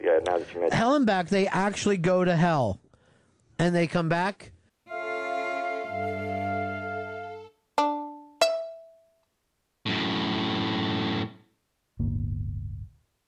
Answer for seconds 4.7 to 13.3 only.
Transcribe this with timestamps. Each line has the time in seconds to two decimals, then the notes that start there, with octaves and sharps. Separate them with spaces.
4.90 C#4 F4 A4 E5 F5
5.89 G2
7.78 D4
8.41 E5
9.86 F#2 A2
11.99 D1 G1 B2 A#3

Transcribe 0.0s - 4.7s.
Yeah, now that you mention. it. Hell and Back, they actually go to hell, and they come back,